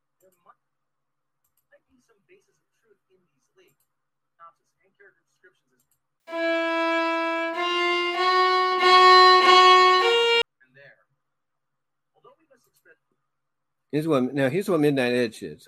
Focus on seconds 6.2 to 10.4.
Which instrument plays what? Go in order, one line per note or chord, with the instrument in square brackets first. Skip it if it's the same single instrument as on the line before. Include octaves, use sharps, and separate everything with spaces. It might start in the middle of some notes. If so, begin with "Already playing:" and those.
[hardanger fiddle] E4
F4
F#4
F#4
F#4
A#4